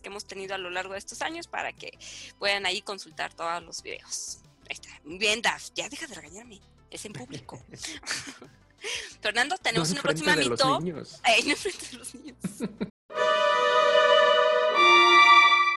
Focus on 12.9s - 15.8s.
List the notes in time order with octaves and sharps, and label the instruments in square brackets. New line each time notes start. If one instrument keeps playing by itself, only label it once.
[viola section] B4 D5 D#5
[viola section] F4 A#5 [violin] D6 B6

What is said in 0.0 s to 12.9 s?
que hemos tenido a lo largo de estos años para que puedan ahí consultar todos los videos. Ahí está. Bien, Daf, ya deja de regañarme, es en público. Fernando, tenemos una próxima mito. Eh, no de los niños.